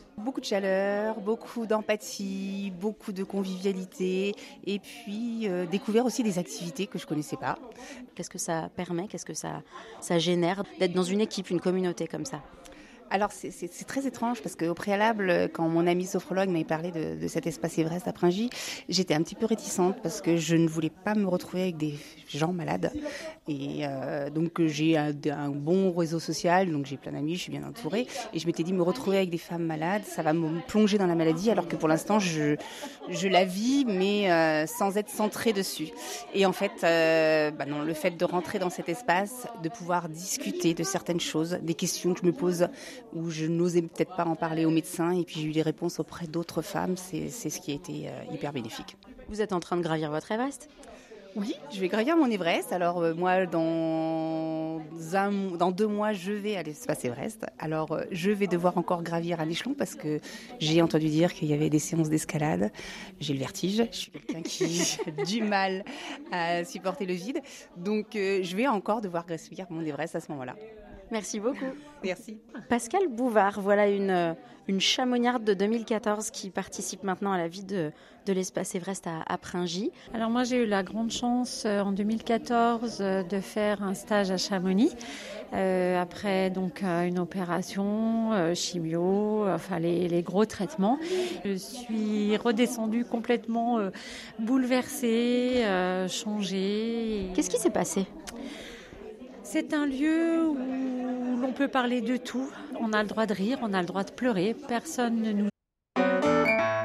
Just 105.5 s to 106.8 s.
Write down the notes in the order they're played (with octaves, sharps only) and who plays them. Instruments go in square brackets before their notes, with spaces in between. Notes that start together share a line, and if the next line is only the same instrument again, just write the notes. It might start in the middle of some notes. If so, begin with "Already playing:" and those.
[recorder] F#3 [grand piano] B3 C4 F#4
[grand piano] E2 D4 [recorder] A4
[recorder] A3 [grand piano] C#7 D7
[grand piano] A2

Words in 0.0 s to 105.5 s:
Beaucoup de chaleur, beaucoup d'empathie, beaucoup de convivialité et puis euh, découvert aussi des activités que je connaissais pas. Qu'est-ce que ça permet? Qu'est-ce que ça, ça génère? D'être dans une équipe, une communauté comme ça? Alors c'est très étrange parce qu'au préalable, quand mon ami sophrologue m'avait parlé de, de, cet espace Everest à Pringy, j'étais un petit peu réticente parce que je ne voulais pas me retrouver avec des gens malades. Et euh, donc j'ai un, un, bon réseau social, donc j'ai plein d'amis, je suis bien entourée. Et je m'étais dit me retrouver avec des femmes malades, ça va me plonger dans la maladie, alors que pour l'instant je, je la vis, mais euh, sans être centrée dessus. Et en fait, euh, bah non, le fait de rentrer dans cet espace, de pouvoir discuter de certaines choses, des questions que je me pose où je n'osais peut-être pas en parler aux médecins et puis j'ai eu des réponses auprès d'autres femmes. C'est ce qui a été euh, hyper bénéfique. Vous êtes en train de gravir votre Everest? Oui, je vais gravir mon Everest. Alors euh, moi, dans un, dans deux mois, je vais à l'espace Everest. Alors euh, je vais devoir encore gravir un échelon parce que j'ai entendu dire qu'il y avait des séances d'escalade. J'ai le vertige. Je suis quelqu'un qui a du mal à supporter le vide, donc je vais encore devoir gravir mon Everest à ce moment-là. Merci beaucoup. Merci. Pascal Bouvard, voilà une, euh, une chamonniarde de 2014 qui participe maintenant à la vie de, de l'espace Everest à, à Pringy. Alors moi j'ai eu la grande chance euh, en 2014 euh, de faire un stage à Chamonix. Euh, après donc une opération, euh, chimio, enfin les, les, gros traitements. Je suis redescendue complètement euh, bouleversée, changée. Qu'est-ce qui s'est passé? C'est un lieu où l'on peut parler de tout. On a le droit de rire, on a le droit de pleurer, personne ne nous